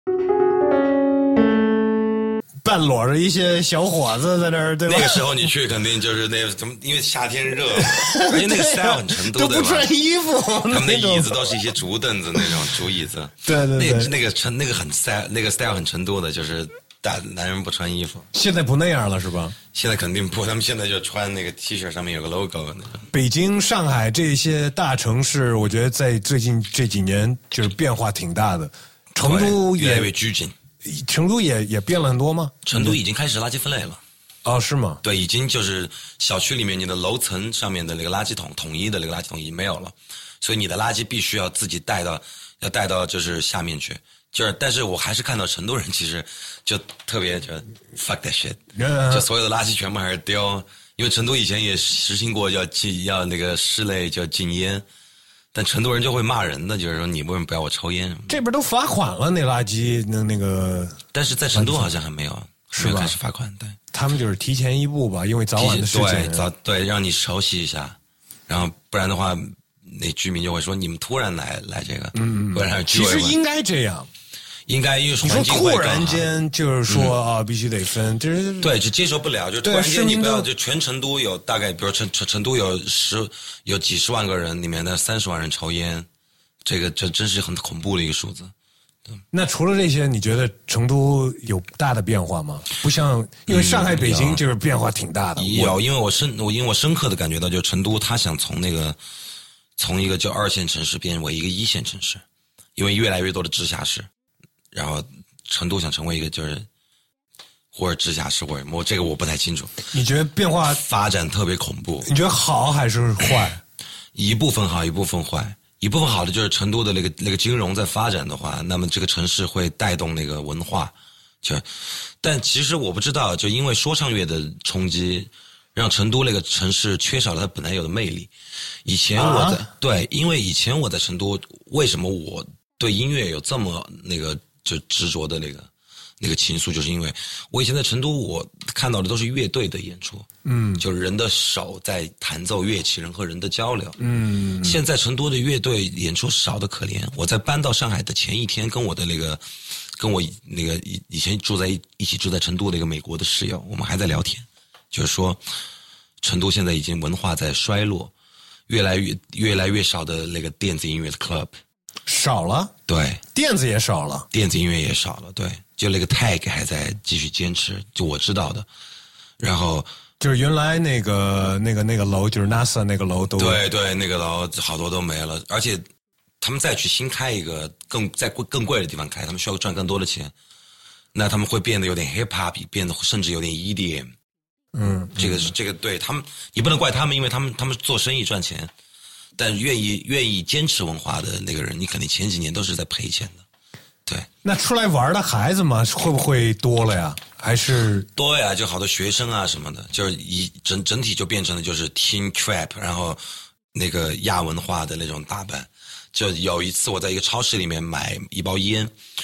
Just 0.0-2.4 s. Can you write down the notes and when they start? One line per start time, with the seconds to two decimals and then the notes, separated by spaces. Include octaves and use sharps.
0.07 F#4
0.19 F#4
0.29 G#4
0.40 F#4
0.51 F#4
0.61 D4
0.71 C#4
1.36 A3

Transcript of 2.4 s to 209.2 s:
半裸着一些小伙子在那儿，对吧？那个时候你去肯定就是那什么，因为夏天热，而且那个 style 很成都都对吧？不穿衣服，他们的那椅子都是一些竹凳子那种竹椅子。对对对那个那个成那个很 style，那个 style 很成都的，就是 大男人不穿衣服。现在不那样了，是吧？现在肯定不，他们现在就穿那个 T 恤上面有个 logo 的那种。北京、上海这些大城市，我觉得在最近这几年就是变化挺大的。成都对越来越，拘谨。成都也也变了很多吗？成都已经开始垃圾分类了，哦，是吗？对，已经就是小区里面你的楼层上面的那个垃圾桶，统一的那个垃圾桶已经没有了，所以你的垃圾必须要自己带到，要带到就是下面去。就是，但是我还是看到成都人其实就特别就 fuck that shit， 嗯就所有的垃圾全部还是丢，因为成都以前也实行过要禁要那个室内叫禁烟，但成都人就会骂人的，就是说你为什么不要我抽烟？这边都罚款了，那垃圾那那个，但是在成都好像还没有，是有开始罚款，对。他们就是提前一步吧，因为早晚的事对。早对，让你熟悉一下，然后不然的话，那居民就会说你们突然来来这个，嗯，不然居委其实应该这样。应该因为环境会突然。间就是说啊，必须得分，就是对，就接受不了，就突对然间你不要，就全成都有大概，比如成成成都有十有几十万个人，里面的三十万人抽烟，这个这真是很恐怖的一个数字。那除了这些，你觉得成都有大的变化吗？不像，因为上海、北京就是变化挺大的。有，因为我深，我因为我深刻的感觉到，就成都，他想从那个从一个叫二线城市变为一个一线城市，因为越来越多的直辖市，然后成都想成为一个就是或者直辖市，或者我这个我不太清楚。你觉得变化发展特别恐怖？你觉得好还是坏？一部分好，一部分坏。一部分好的就是成都的那个那个金融在发展的话，那么这个城市会带动那个文化，就，但其实我不知道，就因为说唱乐的冲击，让成都那个城市缺少了它本来有的魅力。以前我在对，因为以前我在成都，为什么我对音乐有这么那个就执着的那个？那个情愫，就是因为我以前在成都，我看到的都是乐队的演出，嗯，就是人的手在弹奏乐器，人和人的交流，嗯。现在成都的乐队演出少的可怜。我在搬到上海的前一天，跟我的那个，跟我那个以以前住在一起住在成都的一个美国的室友，我们还在聊天，就是说，成都现在已经文化在衰落，越来越越来越少的那个电子音乐的 club。少了，对，电子也少了，电子音乐也少了，对，就那个 tag 还在继续坚持，就我知道的，然后 就是原来那个那个那个楼，就是 NASA 那个楼都对对，那个楼好多都没了，而且 他们再去新开一个更在贵更贵的地方开，他们需要赚更多的钱，那他们会变得有点 hip hop，变得甚至有点 EDM，嗯，这个是这个对他们，你不能怪他们，因为他们他们做生意赚钱。但愿意愿意坚持文化的那个人，你肯定前几年都是在赔钱的，对。那出来玩的孩子嘛，会不会多了呀？还是多呀？就好多学生啊什么的，就是一整整体就变成了就是听 trap，然后 那个亚文化的那种打扮。就有一次我在一个超市里面买一包烟，